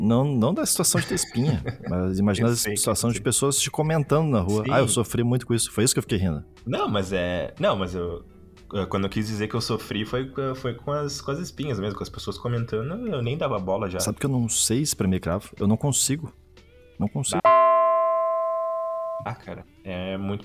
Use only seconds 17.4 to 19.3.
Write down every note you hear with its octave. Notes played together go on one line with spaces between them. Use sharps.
E5 C6